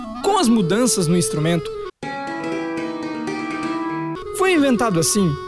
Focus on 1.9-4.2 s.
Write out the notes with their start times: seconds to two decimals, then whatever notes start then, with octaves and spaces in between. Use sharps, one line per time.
2.03 G3 C#4
2.27 E4
2.40 E3 E4
2.52 G4
2.76 A#3 D#4
3.02 D#4
3.14 A#3
3.27 G4
3.39 E4
3.50 G3 D#4
3.63 E4
3.89 D#3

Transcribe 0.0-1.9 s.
Com as mudanças no instrumento,